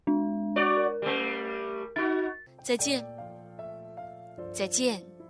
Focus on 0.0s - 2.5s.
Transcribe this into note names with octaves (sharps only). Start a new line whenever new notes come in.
G#3 D4
F#4 C#5 D5
A#4
G3 A3
D#4 F#4 A6